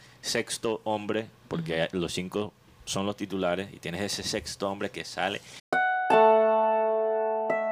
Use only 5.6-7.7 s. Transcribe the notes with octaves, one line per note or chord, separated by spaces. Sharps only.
F#5
A3 F#5 A5
E5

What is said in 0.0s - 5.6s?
sexto hombre, porque los cinco son los titulares, y tienes ese sexto hombre que sale